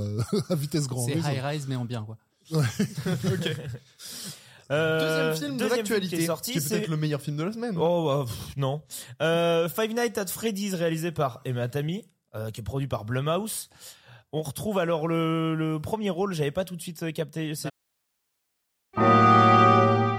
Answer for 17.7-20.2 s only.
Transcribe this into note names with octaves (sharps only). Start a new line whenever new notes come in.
A2 F#3 A#3 G4 D#5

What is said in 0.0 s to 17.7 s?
à, à vitesse grand C'est high rise mais en bien quoi. Euh, deuxième film de l'actualité qui est sorti, qui est peut-être c'est le meilleur film de la semaine Oh bah, pff, non. Euh, Five Nights at Freddy's réalisé par Emma Tammy, euh, qui est produit par Blumhouse. On retrouve alors le, le premier rôle, j'avais pas tout de suite euh, capté, c'est